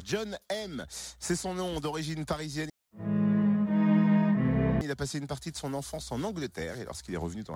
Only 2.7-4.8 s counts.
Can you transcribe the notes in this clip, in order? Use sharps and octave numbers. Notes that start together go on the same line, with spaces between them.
A2 E3 G#3
E3 G#3 D#4
C2 C3 E3 A3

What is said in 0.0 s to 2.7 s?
John M, c'est son nom d'origine parisienne.